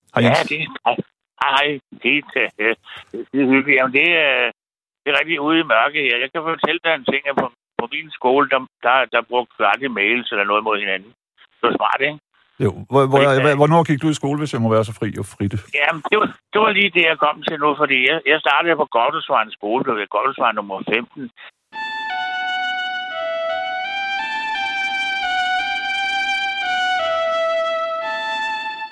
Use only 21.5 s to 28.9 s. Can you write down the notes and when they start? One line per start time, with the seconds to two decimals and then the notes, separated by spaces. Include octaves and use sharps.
21.75 A5
22.09 F#5
23.13 E5
23.50 F#5
23.85 G5
24.19 A5
24.55 G5
25.24 F#5
25.59 G5
26.64 F#5
26.99 E5
28.03 A5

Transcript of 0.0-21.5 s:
Hej, ja, det, hej, hej, det, er hyggeligt. Jamen, det, er, det er rigtig ude i mørke her. Jeg kan fortælle dig en ting, at på, på min skole, der, der, der brugte vi aldrig mails eller noget mod hinanden. Det var smart, ikke? Jo, hvor, hvor, jeg, hvornår gik du i skole, hvis jeg må være så fri og fritte? Jamen, det var, det var lige det, jeg kom til nu, fordi jeg, jeg startede på Gottesvejen skole, blev jeg Gottesvejen nummer 15,